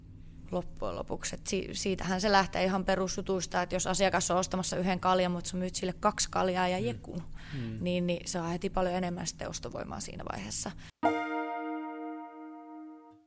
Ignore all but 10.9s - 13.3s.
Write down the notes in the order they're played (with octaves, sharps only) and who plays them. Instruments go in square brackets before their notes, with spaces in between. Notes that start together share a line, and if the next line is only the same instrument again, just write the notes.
[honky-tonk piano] D#4 A#4 F5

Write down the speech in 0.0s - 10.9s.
Loppujen lopuksi. Et si- siitähän se lähtee ihan perusjutuista, että jos asiakas on ostamassa yhden kaljan, mutta sä myyt sille kaksi kaljaa ja hmm. jekun, hmm. Niin, niin se on heti paljon enemmän sitten ostovoimaa siinä vaiheessa